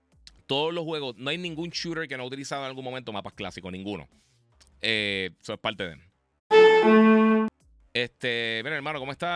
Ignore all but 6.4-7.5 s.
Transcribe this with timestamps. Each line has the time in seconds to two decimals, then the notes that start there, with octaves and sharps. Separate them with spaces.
6.52 A4
6.85 A3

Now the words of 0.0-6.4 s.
todos los juegos, no hay ningún shooter que no ha utilizado en algún momento mapas clásicos, ninguno. Eh, eso es parte de.